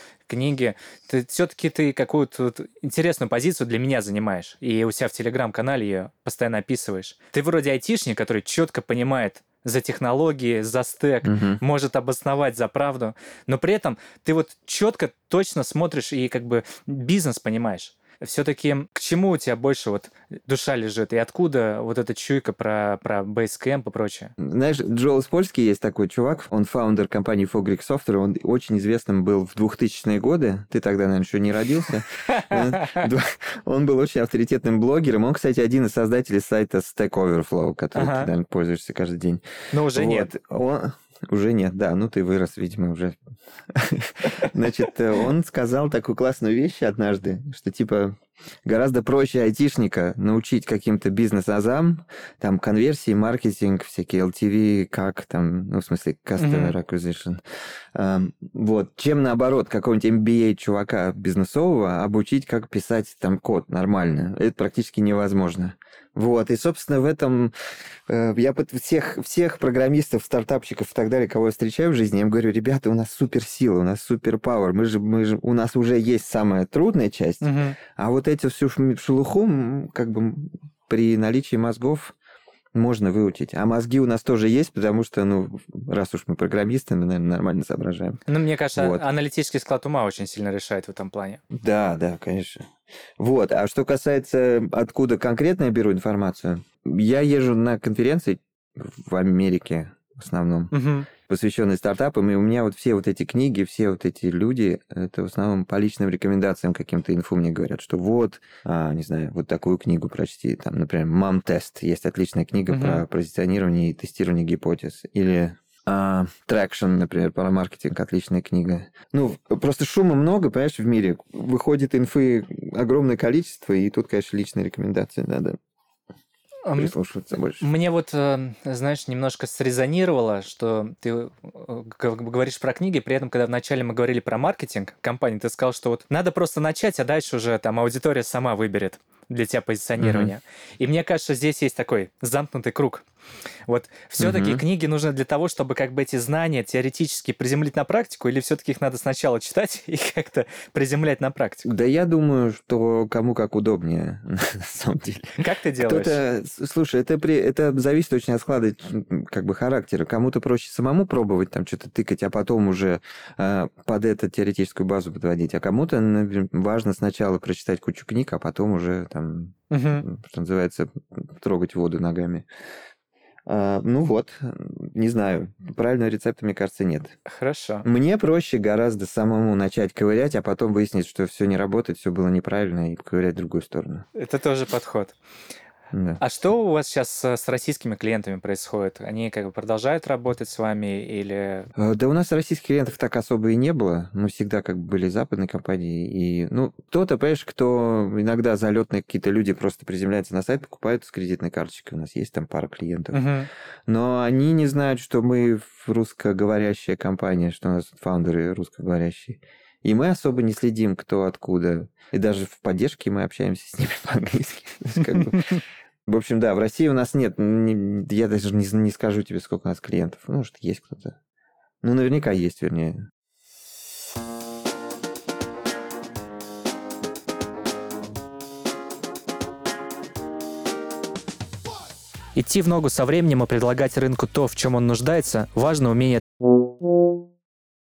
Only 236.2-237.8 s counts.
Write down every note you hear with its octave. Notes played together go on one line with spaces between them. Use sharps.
B2
F3